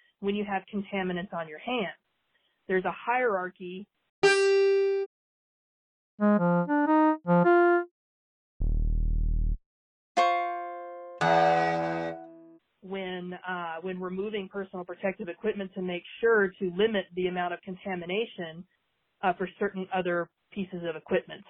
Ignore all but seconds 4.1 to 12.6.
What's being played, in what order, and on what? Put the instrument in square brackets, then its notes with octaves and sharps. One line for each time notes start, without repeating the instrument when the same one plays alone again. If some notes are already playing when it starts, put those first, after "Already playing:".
[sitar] G4
[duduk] G#3
F3
D4
D#4
F3
F4
[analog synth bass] D#1
[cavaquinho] F4 C5 C#6
[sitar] E2 [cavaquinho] F#5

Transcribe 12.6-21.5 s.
when uh, when removing personal protective equipment to make sure to limit the amount of contamination uh, for certain other pieces of equipment.